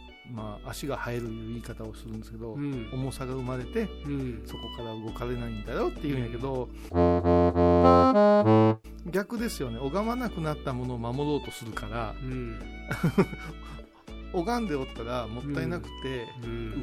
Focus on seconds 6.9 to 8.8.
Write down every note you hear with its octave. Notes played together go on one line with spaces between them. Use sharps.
F2
F2
F2
C4
G#3
A2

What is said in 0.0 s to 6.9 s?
まあ、足が生えるいう言い方をするんですけど、うん。重さが生まれてうん。そこから動かれないんだよっていうんやけど、